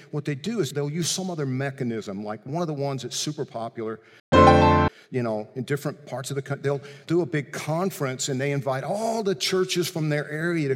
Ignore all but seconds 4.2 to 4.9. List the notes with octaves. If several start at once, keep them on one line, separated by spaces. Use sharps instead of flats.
F2 D3 A3 C5
G5
A5